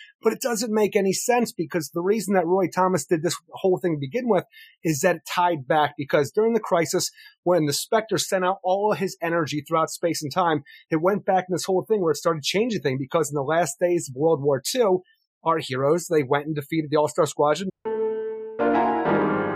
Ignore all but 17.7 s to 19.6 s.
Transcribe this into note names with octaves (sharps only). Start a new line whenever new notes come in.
A3
A#3 D4 F4
E4 F#4 G#5 A#5
G#2 D#3 F3 G3